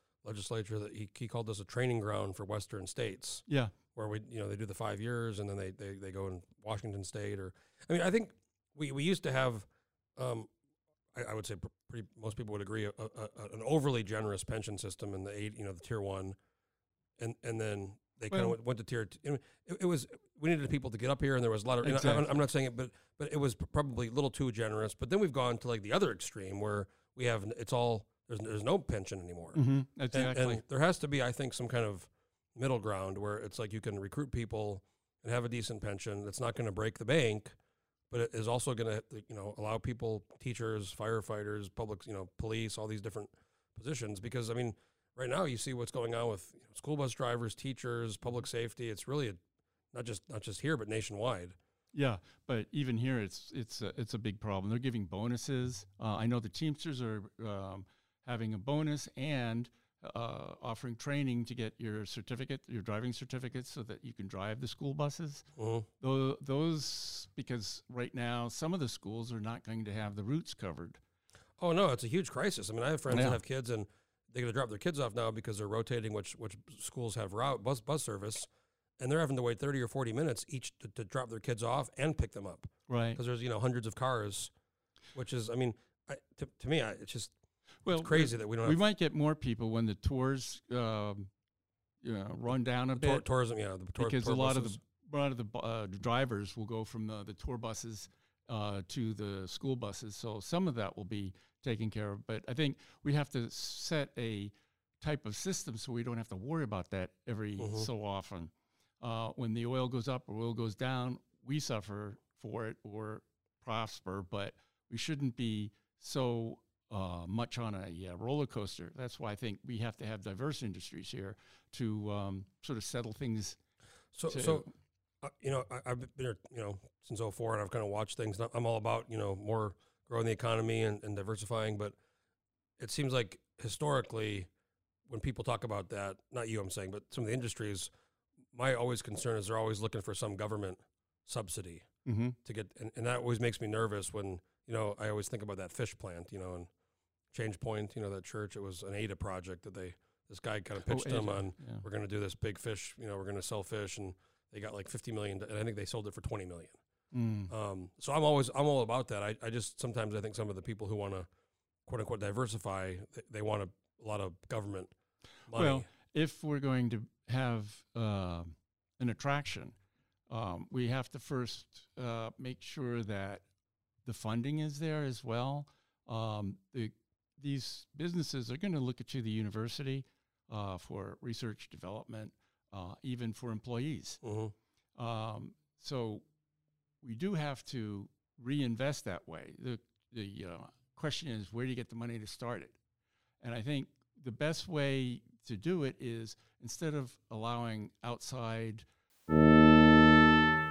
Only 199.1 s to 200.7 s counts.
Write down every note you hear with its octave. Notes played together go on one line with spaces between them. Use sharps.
D#2 A4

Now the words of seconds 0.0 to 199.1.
legislature that he, he called this a training ground for Western states yeah. where we, you know, they do the five years and then they, they, they go in Washington state or, I mean, I think we, we used to have, um, I, I would say pretty, most people would agree, a, a, a- an overly generous pension system in the eight, you know, the tier one. And, and then they kind of went, to tier two. It, it was, we needed people to get up here and there was a lot of, Exactly. I'm, I'm not saying it, but, but it was probably a little too generous. But then we've gone to like the other extreme where we have, it's all, there's, there's no pension anymore. hmm And, Exactly. and there has to be, I think, some kind of middle ground where it's like you can recruit people and have a decent pension that's not going to break the bank, but it is also going to, you know, allow people, teachers, firefighters, public, you know, police, all these different positions. Because I mean, right now you see what's going on with you know, school bus drivers, teachers, public safety. It's really a, not just not just here, but nationwide. Yeah, but even here, it's it's a, it's a big problem. They're giving bonuses. Uh, I know the Teamsters are um, having a bonus and uh, offering training to get your certificate, your driving certificate, so that you can drive the school buses. Mhm. Tho- Those because right now some of the schools are not going to have the routes covered. Oh no, it's a huge crisis. I mean, I have friends Yeah. that have kids, and they got to drop their kids off now because they're rotating which which schools have route bus bus service, and they're having to wait thirty or forty minutes each to, to drop their kids off and pick them up Right. because there's you know hundreds of cars, which is I mean, I, to, to me, I, it's just Well, it's crazy that we don't We have might get more people when the tours, um, you know, run down a bit. tour, tourism. Yeah, the tour, because tour a lot buses. of the a lot of the uh, drivers will go from the, the tour buses uh, to the school buses. So some of that will be taken care of. But I think we have to set a type of system so we don't have to worry about that every Mm-hmm. so often. Uh, when the oil goes up or oil goes down, we suffer for it or prosper, but we shouldn't be so uh, much on a uh, roller coaster. That's why I think we have to have diverse industries here to um, sort of settle things So, to- so uh, you know, I, I've been here, you know, since 04 and I've kind of watched things. I'm all about, you know, more growing the economy and, and diversifying, but it seems like historically, when people talk about that, not you, I'm saying, but some of the industries, my always concern is they're always looking for some government subsidy Mm-hmm. to get, and, and that always makes me nervous when, you know, I always think about that fish plant, you know, and Change Point, you know, that church, it was an ADA project that they, this guy kind of pitched them on, yeah. we're going to do this big fish, you know, we're going to sell fish. And they got like 50 million, and I think they sold it for 20 million. Mm. Um, so I'm always, I'm all about that. I, I just, sometimes I think some of the people who want to quote unquote diversify, they, they want a, a lot of government money. Well, if we're going to have uh, an attraction, um, we have to first uh, make sure that the funding is there as well. Um, the, these businesses are going to look at you, the university, uh, for research development, uh, even for employees. Mhm. Um, so we do have to reinvest that way. The the uh, question is, where do you get the money to start it? And I think the best way to do it is instead of allowing outside,